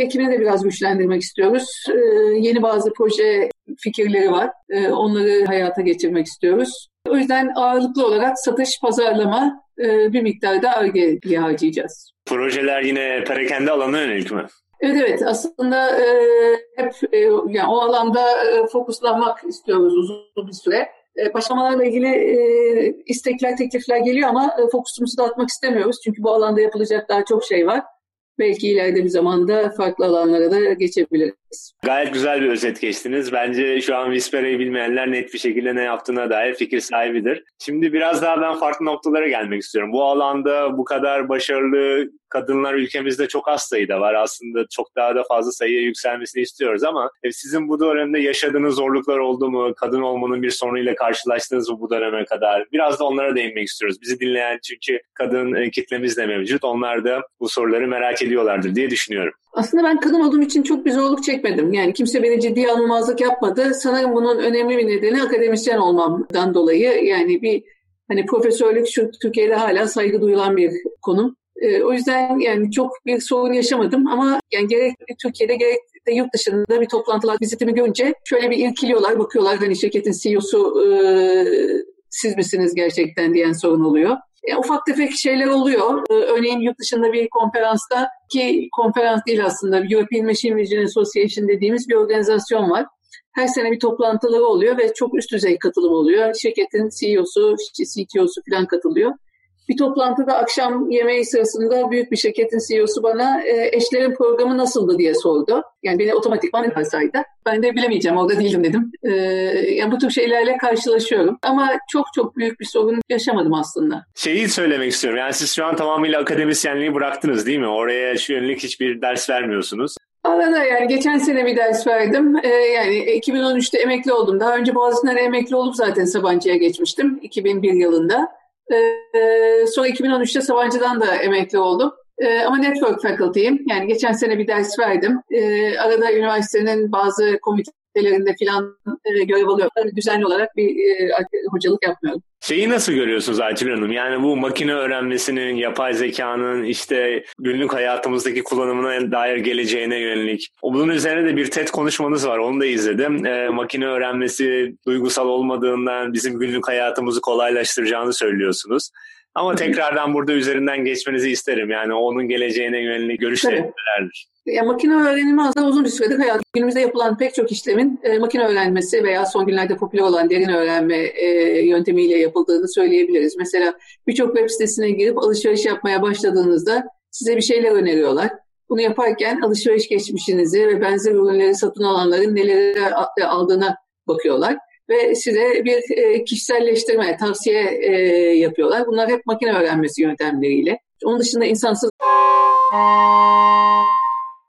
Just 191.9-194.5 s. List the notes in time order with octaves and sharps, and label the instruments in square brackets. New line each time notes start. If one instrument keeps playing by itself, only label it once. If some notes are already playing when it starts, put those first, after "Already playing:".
[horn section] G4 C#5 G#5 [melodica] C5
[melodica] G#3 [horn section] A#5 C6